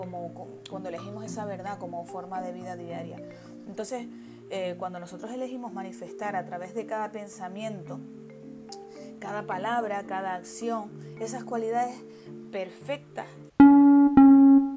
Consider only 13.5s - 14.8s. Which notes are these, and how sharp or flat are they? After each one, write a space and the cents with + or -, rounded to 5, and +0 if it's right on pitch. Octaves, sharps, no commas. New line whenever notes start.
C#4 +35
C#4 -20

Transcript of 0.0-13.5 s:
Como, cuando elegimos esa verdad como forma de vida diaria. Entonces, eh, cuando nosotros elegimos manifestar a través de cada pensamiento, cada palabra, cada acción, esas cualidades perfectas